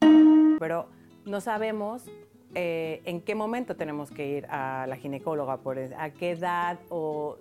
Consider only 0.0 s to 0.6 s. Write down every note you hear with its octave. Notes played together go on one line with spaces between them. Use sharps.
D#4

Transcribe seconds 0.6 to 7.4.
pero no sabemos eh, en qué momento tenemos que ir a la ginecóloga, por, a qué edad o